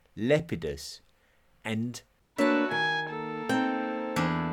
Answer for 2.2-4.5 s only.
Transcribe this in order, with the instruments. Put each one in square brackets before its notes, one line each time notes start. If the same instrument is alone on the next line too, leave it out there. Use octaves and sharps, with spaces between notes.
[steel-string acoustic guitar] A#3 D4 C#5 [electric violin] F#4 B4 [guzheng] E5 A5
[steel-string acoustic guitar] D#3 [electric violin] G#5
[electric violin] A#3 A4
[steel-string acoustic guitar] C4 D#4 [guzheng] G5
[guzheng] E2 D4 E4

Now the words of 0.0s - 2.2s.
Lepidus and